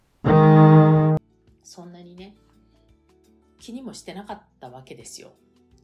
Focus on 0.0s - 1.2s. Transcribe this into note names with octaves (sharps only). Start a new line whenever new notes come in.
D#3 G#3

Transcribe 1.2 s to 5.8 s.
そんなにね、気にもしてなかったわけですよ。